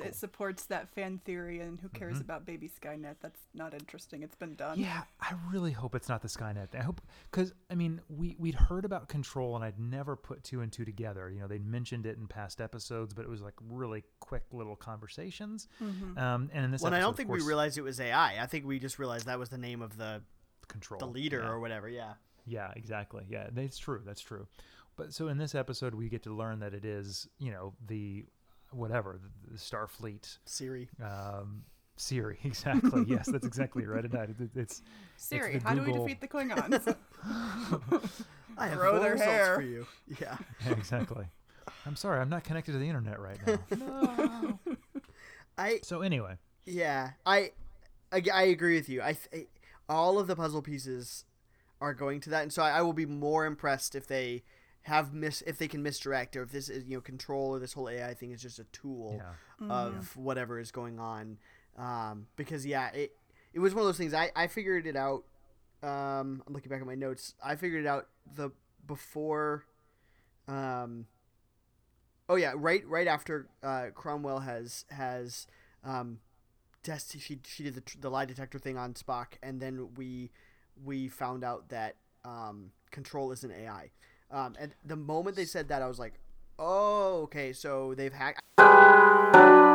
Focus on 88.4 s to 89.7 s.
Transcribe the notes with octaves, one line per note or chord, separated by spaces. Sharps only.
G3 G#3 B4 G5
F#3 D4 B4 D5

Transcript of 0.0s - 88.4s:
it supports that fan theory, and who cares mm-hmm. about baby Skynet? That's not interesting. It's been done. Yeah, I really hope it's not the Skynet thing. I hope because I mean we we'd heard about Control and I'd never put two and two together. You know, they mentioned it in past episodes, but it was like really quick little conversations. Mm-hmm. Um, and in this, Well, and I don't of think we realized it was AI. I think we just realized that was the name of the Control the leader Yeah. or whatever. Yeah. Yeah, exactly. Yeah, that's true. That's true. But so in this episode, we get to learn that it is you know the whatever the, the Starfleet. Siri. Um, Siri, exactly. yes, that's exactly right. It, it, it's Siri, the how do we defeat the Klingons? I have Grow their hair. for you. Yeah. yeah, exactly. I'm sorry, I'm not connected to the internet right now. No. I So anyway, yeah. I I, I agree with you. I th- all of the puzzle pieces are going to that, and so I, I will be more impressed if they have mis if they can misdirect or if this is you know control or this whole AI thing is just a tool Yeah. of whatever is going on. Um, because yeah, it it was one of those things. I I figured it out. Um, I'm looking back at my notes. I figured it out the before. Um. Oh yeah, right right after uh, Cornwell has has um, test she she did the, the lie detector thing on Spock, and then we we found out that um, Control is an AI. Um, and the moment they said that, I was like, oh okay, so they've hacked.